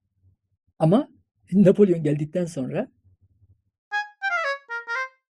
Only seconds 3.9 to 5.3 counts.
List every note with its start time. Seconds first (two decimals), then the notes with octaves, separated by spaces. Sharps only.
3.93 G#5
4.23 G5
4.30 F5
4.37 E5
4.44 C#5
4.70 A#4
4.88 A#4
4.95 C5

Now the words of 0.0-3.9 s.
Ama Napolyon geldikten sonra